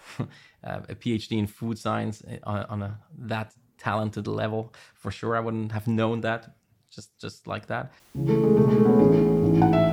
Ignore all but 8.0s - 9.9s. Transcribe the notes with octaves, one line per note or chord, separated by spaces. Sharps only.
C#2 C#3 E3
A3
G#3
C#2 B2 A3
G#3
A3
B3
C#4
A1 A2 E3 G#4
A1 G#2 E3
F#5
E5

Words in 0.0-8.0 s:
a PhD in food science on, on, a that talented level for sure. I wouldn't have known that just just like that.